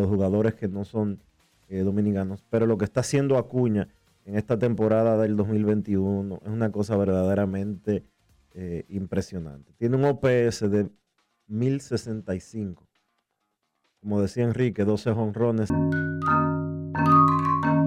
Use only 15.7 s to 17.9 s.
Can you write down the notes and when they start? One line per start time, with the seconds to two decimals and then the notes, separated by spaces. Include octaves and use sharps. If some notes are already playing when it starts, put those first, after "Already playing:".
Already playing: F#2 D#3 A#3 C#4
15.92 F#6
16.22 D#6
16.26 F#2 D#3 A#3 C#4 F6
16.94 F#2 D#3 A#3 C#4
17.06 D#6
17.12 C#6
17.28 C6
17.39 C#6
17.45 C6
17.63 D#3 A#3 C#4 A#5